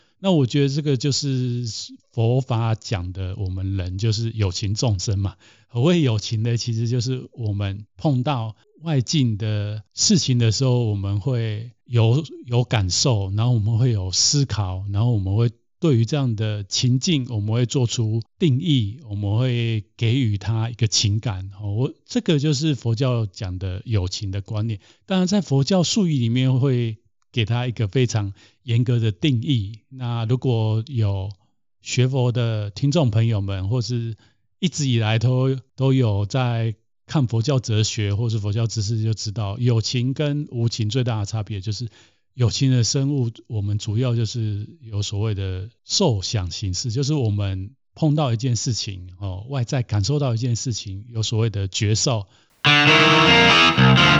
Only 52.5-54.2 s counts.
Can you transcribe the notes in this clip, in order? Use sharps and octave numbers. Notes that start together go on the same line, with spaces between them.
D3
D#3 E3
F2 A#3
E3 G#4
C2
D2 F3